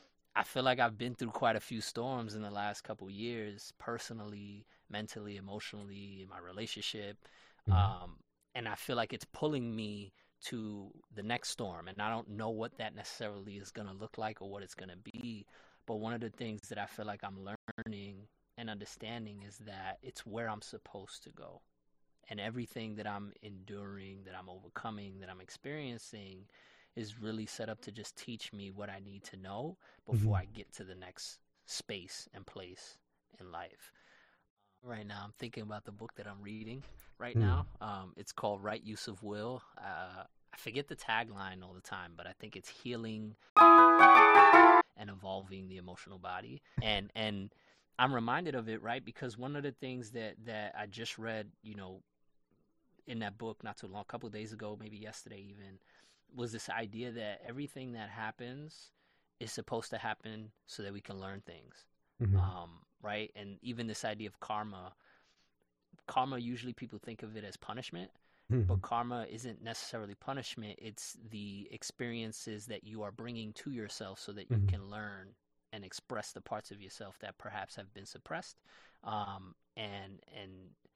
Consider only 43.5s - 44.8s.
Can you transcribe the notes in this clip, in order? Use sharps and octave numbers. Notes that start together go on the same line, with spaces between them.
E4 G#5 D#6
B4
C#5 F#5 G5 C#6
G#4 A5 D6
G4 A5 C#6 E6
E4 F4 A4